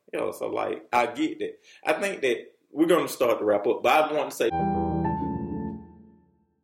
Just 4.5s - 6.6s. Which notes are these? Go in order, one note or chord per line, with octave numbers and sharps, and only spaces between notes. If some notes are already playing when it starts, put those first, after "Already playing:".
Already playing: E2 G5
E3 G3
E2
E3 G3
C#2 A5
C#3 F3 A3
C#2
C#3 F3 A3